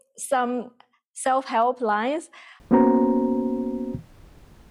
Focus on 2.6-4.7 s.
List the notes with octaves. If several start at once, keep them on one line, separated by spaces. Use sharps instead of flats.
A#3 B3 C#4 F#4 C5 A#5